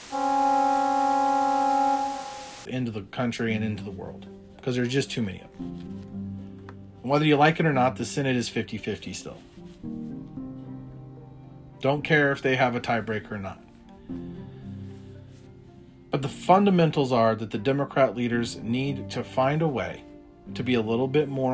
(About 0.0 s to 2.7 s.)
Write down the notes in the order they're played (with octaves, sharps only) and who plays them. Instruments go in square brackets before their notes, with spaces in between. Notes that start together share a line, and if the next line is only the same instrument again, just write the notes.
[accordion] C4 C#4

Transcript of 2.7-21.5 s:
into the country and into the world because there's just too many of them. Whether you like it or not, the Senate is 50-50 still. Don't care if they have a tiebreaker or not. But the fundamentals are that the Democrat leaders need to find a way to be a little bit more